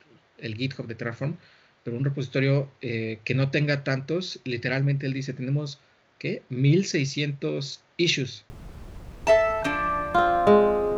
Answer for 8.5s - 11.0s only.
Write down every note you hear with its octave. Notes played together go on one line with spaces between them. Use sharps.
A4 E5 A5
F3 D4
C4 F4
G#3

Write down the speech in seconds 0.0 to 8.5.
el GitHub de Terraform, pero un repositorio eh, que no tenga tantos, literalmente él dice, tenemos, ¿qué? 1600 issues.